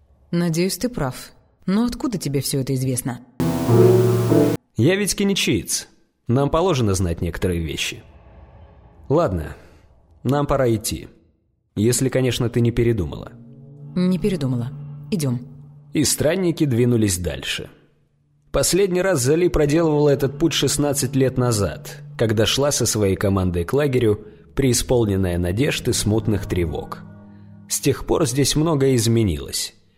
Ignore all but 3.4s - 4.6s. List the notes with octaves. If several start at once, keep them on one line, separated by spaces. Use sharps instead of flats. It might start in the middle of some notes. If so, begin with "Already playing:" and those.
Already playing: E2 C3 E3
A#2 F#3 A3
E3 A3 D4